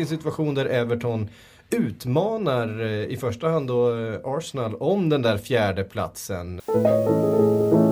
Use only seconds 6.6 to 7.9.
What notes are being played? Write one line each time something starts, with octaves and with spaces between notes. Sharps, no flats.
A4
A2 B4
D#5
C#5
E3 A3 C#4 A4
G#4
A4
A2 G#4
G#4
E3 A3 C#4